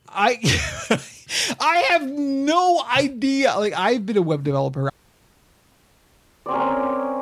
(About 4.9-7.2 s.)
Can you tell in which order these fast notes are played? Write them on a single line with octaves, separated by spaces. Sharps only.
D5 C4 C#4 A#4